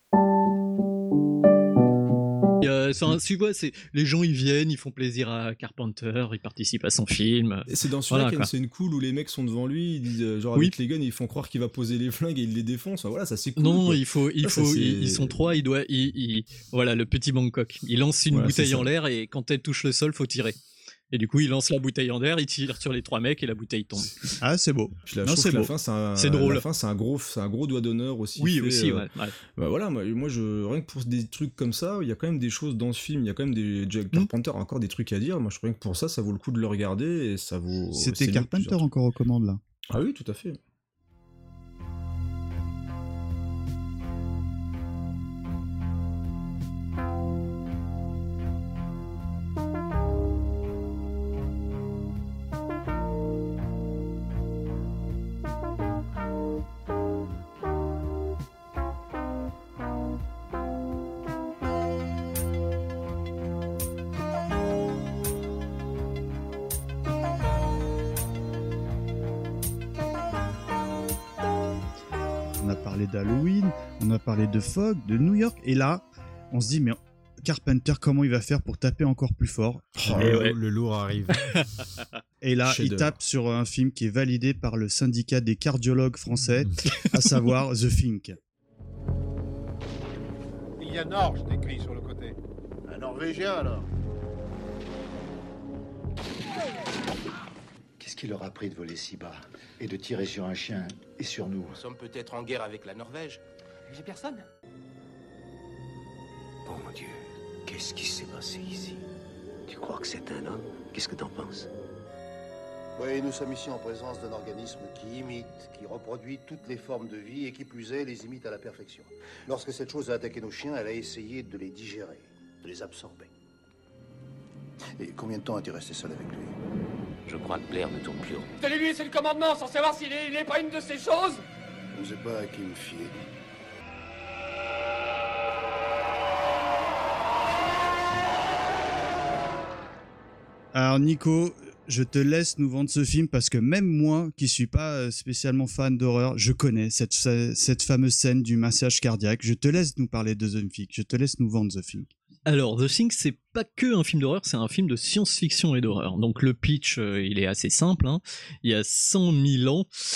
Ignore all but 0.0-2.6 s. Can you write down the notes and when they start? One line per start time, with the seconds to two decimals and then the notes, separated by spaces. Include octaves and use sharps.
0.13 G3 A5
0.46 G3
0.78 G3
1.11 D3
1.44 G3 D5
1.76 B2
2.09 B2
2.42 G3